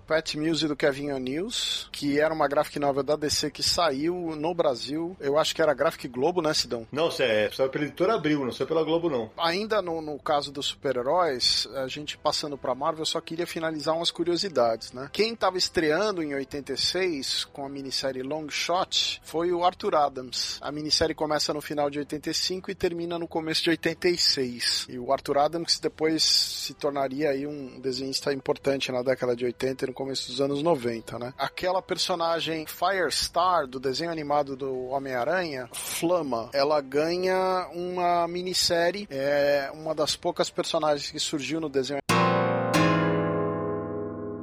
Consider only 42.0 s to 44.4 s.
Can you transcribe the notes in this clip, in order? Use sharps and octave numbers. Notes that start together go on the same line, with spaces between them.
A#2 F3 G3 B3 C4 F#4
E2 G#2 E3 F4 D5 G#5